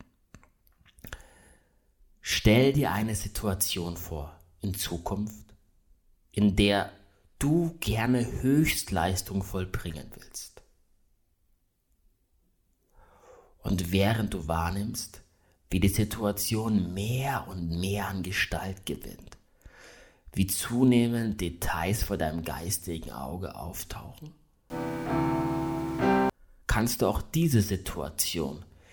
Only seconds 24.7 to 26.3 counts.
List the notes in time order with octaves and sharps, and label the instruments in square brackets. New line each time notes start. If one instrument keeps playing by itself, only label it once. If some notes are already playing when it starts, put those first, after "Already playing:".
Already playing: [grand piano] E2 C3 E3 B3 D4
D2 C3 E3
C2 C3 G3 C4 G4